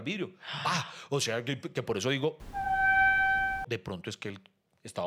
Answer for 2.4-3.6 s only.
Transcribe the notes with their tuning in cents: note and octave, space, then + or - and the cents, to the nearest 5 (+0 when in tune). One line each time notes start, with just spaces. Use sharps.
G5 -25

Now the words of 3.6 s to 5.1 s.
de pronto es que él estaba